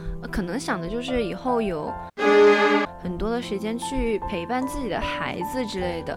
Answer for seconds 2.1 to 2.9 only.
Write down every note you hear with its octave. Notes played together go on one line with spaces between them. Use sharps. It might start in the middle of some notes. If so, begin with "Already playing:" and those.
G#3 D4 G#4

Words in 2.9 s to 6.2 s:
很多的时间去陪伴自己的孩子之类的。